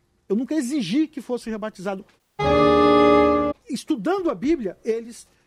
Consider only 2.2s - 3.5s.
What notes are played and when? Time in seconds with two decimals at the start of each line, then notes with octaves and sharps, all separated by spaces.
2.40 D#2 D4 G#4